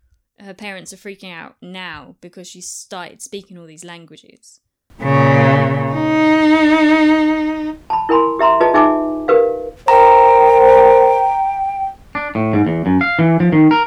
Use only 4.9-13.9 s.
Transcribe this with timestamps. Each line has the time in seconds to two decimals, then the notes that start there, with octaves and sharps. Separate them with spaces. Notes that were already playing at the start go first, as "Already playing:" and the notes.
5.03 A#2 C#3
5.93 D#4
7.90 A5 B5
8.09 E4 A#4 G#5 B5 C6
8.39 G4 E5 A#5 C6
8.60 F4 G#4 B4 D#5 A5
8.74 D#4 G#4 E5 G#5 A5 D6
9.28 G4 A#4 B4 F5
9.88 A#4 C5 G5 A#5
12.15 D4
12.35 A2
12.53 G#2
12.67 E2
12.86 F#2
13.01 F5
13.19 E3
13.40 F3
13.52 D#3
13.71 A#4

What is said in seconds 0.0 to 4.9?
her parents are freaking out now because she started speaking all these languages.